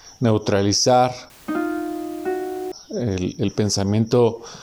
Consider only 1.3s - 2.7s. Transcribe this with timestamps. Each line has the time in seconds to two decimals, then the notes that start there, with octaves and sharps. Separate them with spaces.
1.48 D#4
1.55 F4
2.25 F#4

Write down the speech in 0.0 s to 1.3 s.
neutralizar